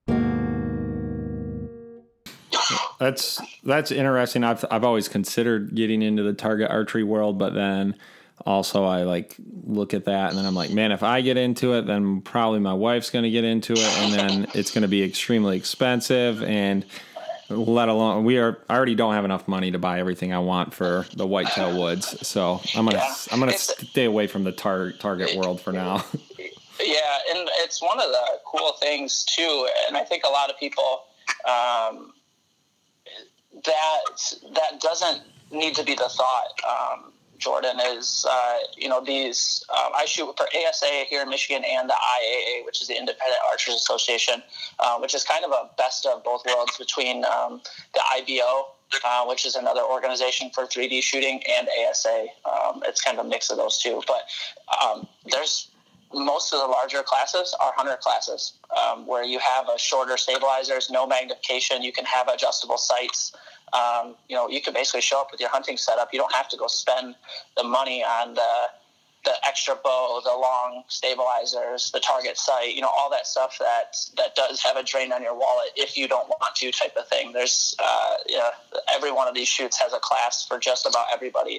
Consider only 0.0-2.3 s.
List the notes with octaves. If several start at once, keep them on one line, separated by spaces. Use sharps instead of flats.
D#2 G#2 B2 A#3 F#4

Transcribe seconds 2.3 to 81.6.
That's that's interesting. I've I've always considered getting into the target archery world, but then also I like look at that and then I'm like, man, if I get into it, then probably my wife's going to get into it, and then it's going to be extremely expensive and let alone we are I already don't have enough money to buy everything I want for the whitetail woods. So I'm gonna Yeah. I'm gonna It's- stay away from the tar- target world for now. Yeah, and it's one of the cool things too, and I think a lot of people um, that that doesn't need to be the thought. Um, Jordan, is uh, you know these. Um, I shoot for ASA here in Michigan and the IAA, which is the Independent Archers Association, uh, which is kind of a best of both worlds between um, the IBO, uh, which is another organization for 3D shooting, and ASA. Um, it's kind of a mix of those two. But um, there's most of the larger classes are hunter classes, um, where you have a shorter stabilizers, no magnification. You can have adjustable sights. Um, you know, you can basically show up with your hunting setup. You don't have to go spend the money on the the extra bow, the long stabilizers, the target sight. You know, all that stuff that that does have a drain on your wallet if you don't want to, type of thing. There's, uh, yeah, every one of these shoots has a class for just about everybody.